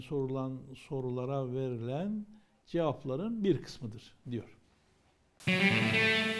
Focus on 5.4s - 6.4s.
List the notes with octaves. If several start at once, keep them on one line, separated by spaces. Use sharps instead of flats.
F#3
G3
A2
A2
A3